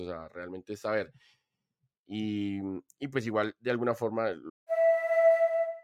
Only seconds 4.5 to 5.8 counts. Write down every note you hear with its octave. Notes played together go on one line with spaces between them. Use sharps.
E5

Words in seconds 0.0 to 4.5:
O sea, realmente saber. Y, y pues igual, de alguna forma,